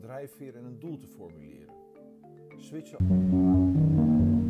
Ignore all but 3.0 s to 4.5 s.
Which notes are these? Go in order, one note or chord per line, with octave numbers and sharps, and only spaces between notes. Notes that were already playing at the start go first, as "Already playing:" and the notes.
Already playing: F#2
F#3
C#4
F#2
D#3
A#3
F#2